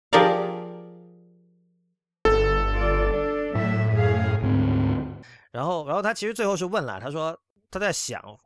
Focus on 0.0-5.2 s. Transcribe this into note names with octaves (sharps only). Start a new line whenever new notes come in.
F3 G4 G#4 A#4 D5 F5
G1 A4
F4 D5
D4
A2 F#3 E5
F#2 G#4 F5
D2 G#2 C4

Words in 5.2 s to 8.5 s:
然后，然后他其实最后是问了，他说他在想。